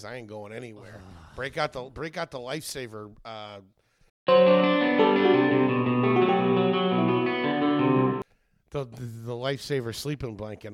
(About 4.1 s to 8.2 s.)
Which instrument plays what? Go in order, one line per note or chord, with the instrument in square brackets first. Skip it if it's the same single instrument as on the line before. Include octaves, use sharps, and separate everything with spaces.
[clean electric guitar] F#3 [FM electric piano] C5
[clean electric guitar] D4
D4
B3
[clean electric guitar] G3 [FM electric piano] A4
[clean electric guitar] D4
[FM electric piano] F#4
[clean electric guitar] C3 [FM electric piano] G4
[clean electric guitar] C3
B2
B2
[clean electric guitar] A3 [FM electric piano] G4
[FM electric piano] F#4
[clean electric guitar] F#3
[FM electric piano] G4
[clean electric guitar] B2
F#3
F#3
B2
[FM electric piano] E4
[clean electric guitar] B3 [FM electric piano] F#4
[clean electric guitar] B3
D3
D3
C3
C2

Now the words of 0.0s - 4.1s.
I ain't going anywhere. break out the break out the lifesaver, uh,